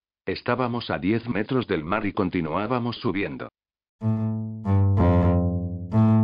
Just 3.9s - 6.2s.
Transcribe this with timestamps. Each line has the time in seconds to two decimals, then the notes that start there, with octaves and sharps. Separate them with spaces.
4.02 A2
4.65 G2
4.97 F2
5.92 A2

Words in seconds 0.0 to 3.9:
Estábamos a 10 metros del mar y continuábamos subiendo.